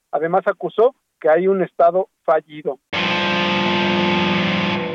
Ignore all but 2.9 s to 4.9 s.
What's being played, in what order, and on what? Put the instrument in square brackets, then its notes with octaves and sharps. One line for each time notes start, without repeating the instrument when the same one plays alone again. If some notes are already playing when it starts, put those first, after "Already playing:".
[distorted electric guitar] G2 F3